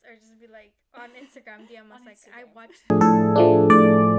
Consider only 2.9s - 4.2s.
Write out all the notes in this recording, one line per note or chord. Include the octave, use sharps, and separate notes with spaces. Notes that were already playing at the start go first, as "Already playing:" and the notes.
Already playing: A2 F3 A3 D4 G#4 A4 G#5
A2 A4
F3 A3 D4
A2 D5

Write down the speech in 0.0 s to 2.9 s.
or just be like on Instagram, DM us, On like, I watched